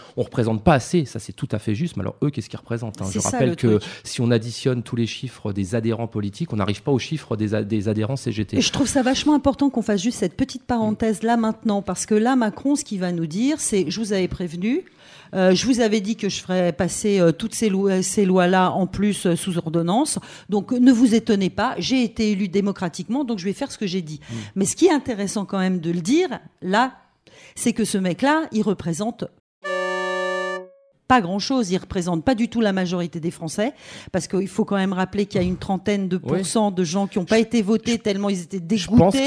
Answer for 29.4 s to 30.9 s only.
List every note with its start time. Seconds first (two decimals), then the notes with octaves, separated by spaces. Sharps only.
29.65 F#3 C#5 D5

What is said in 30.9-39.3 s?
pas grand-chose, il représente pas du tout la majorité des Français, parce qu'il faut quand même rappeler qu'il y a une trentaine de Oui. pourcents de gens qui n'ont pas été votés tellement ils étaient Je pense dégoûtés.